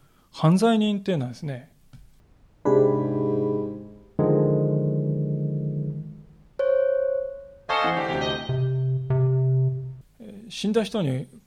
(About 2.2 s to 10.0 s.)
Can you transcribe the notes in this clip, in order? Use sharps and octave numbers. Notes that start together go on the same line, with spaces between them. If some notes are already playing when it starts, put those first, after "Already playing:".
G#2 C3 D4 G4 G#4 B5
D3 D#3 F3 G#3
C5 C#5
A4 C5 D#5 F5 G#5 A5 C#6
E3 F#5 G#5
D3 A3 D4 G4
D2 C3 C#4 G4
D#5
C3
C3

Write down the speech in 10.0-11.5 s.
死んだ人に